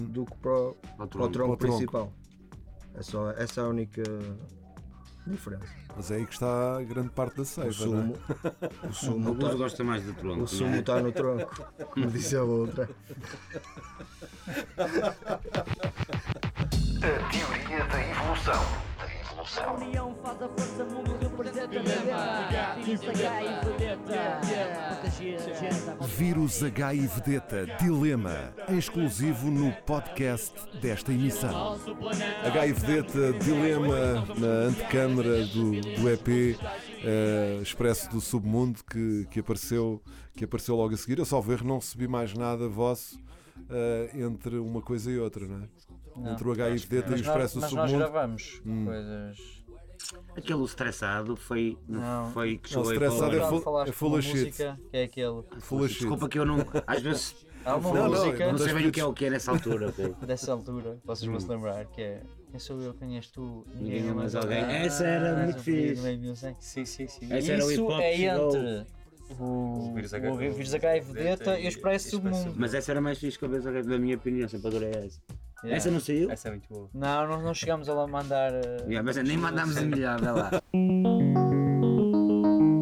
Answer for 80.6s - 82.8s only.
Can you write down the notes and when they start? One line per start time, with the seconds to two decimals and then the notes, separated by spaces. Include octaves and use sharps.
80.74 F#3
80.89 F#3
81.05 A#3
81.20 C#3
81.36 F#4
81.52 C#3
81.67 C#3
81.83 A#3
81.98 G#3
82.13 D#4
82.29 G#3
82.44 D#4
82.60 D#3